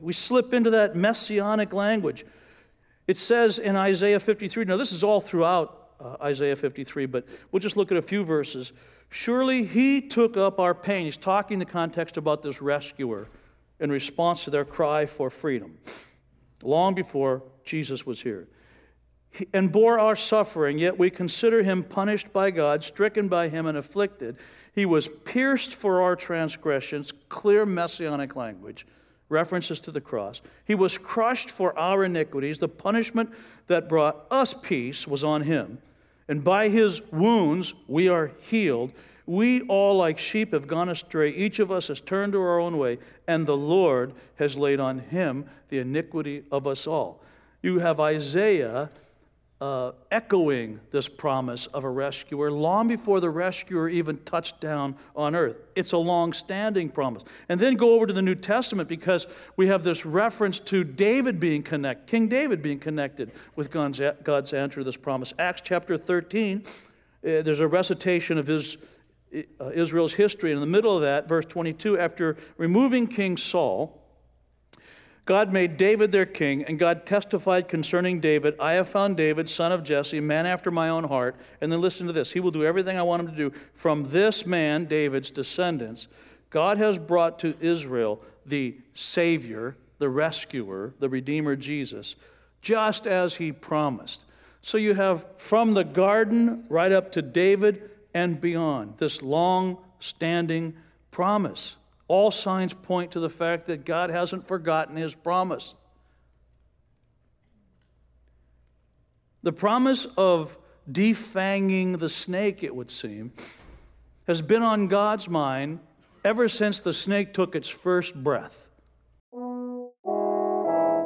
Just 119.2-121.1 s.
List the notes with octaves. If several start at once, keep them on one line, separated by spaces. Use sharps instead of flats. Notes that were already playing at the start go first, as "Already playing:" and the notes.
B3
G#3 E4 F#4
A#1 G#2 E3 E4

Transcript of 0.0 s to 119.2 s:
We slip into that messianic language. It says in Isaiah 53, now this is all throughout uh, Isaiah 53, but we'll just look at a few verses. Surely he took up our pain. He's talking in the context about this rescuer in response to their cry for freedom, long before Jesus was here. He, and bore our suffering, yet we consider him punished by God, stricken by him, and afflicted. He was pierced for our transgressions, clear messianic language references to the cross. He was crushed for our iniquities. The punishment that brought us peace was on him and by his wounds we are healed. We all, like sheep, have gone astray. Each of us has turned to our own way, and the Lord has laid on him the iniquity of us all. You have Isaiah uh, echoing this promise of a rescuer long before the rescuer even touched down on earth. It's a long standing promise. And then go over to the New Testament because we have this reference to David being connected, King David being connected with God's, God's answer to this promise. Acts chapter 13, uh, there's a recitation of his. Uh, Israel's history. And in the middle of that, verse 22, after removing King Saul, God made David their king, and God testified concerning David I have found David, son of Jesse, man after my own heart. And then listen to this He will do everything I want him to do. From this man, David's descendants, God has brought to Israel the Savior, the rescuer, the Redeemer Jesus, just as he promised. So you have from the garden right up to David and beyond this long standing promise. All signs point to the fact that God hasn't forgotten his promise. The promise of defanging the snake, it would seem, has been on God's mind ever since the snake took its first breath,